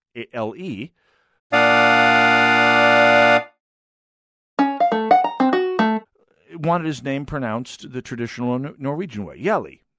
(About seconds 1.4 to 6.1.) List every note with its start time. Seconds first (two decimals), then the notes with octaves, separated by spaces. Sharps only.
1.53 A#2 D4 D5 F5 F#5 D#6
4.59 C#4
4.80 F5
4.92 A3
5.11 F#5
5.24 A#5
5.40 C4
5.53 F#4
5.79 A3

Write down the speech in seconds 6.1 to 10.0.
wanted his name pronounced the traditional Norwegian way, Yeli,